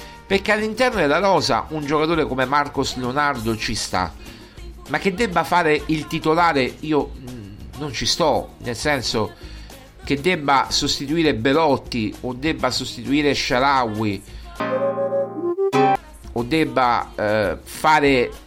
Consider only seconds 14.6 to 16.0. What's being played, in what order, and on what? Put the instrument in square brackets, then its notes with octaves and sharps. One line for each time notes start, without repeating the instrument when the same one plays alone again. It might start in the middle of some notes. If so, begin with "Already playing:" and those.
Already playing: [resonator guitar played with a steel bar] A#2 F3 G#3 C#4 G4
[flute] C5
C#5
C#5
C#5
D#4
F4
G4
[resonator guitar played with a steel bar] C#3 G3 C4 G4 C5 [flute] G#4